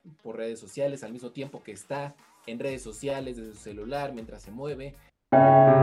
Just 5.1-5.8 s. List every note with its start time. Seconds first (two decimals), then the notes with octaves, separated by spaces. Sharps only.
5.32 C#3 C#4 C#5 E5 G5
5.67 C3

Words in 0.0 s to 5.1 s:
por redes sociales al mismo tiempo que está en redes sociales desde su celular mientras se mueve.